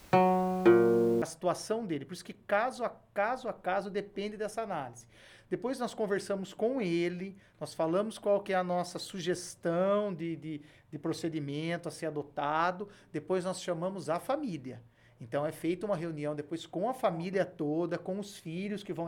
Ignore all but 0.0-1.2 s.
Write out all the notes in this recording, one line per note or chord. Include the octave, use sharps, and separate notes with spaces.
F#3
A#2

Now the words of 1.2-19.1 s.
a situação dele. Por isso que caso a caso a caso depende dessa análise. Depois nós conversamos com ele, nós falamos qual que é a nossa sugestão de, de, de procedimento a ser adotado, depois nós chamamos a família. Então é feita uma reunião depois com a família toda, com os filhos que vão